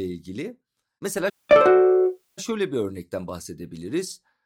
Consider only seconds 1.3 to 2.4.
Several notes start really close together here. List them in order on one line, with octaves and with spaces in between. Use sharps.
D5 A4 C5 F#4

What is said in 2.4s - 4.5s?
şöyle bir örnekten bahsedebiliriz.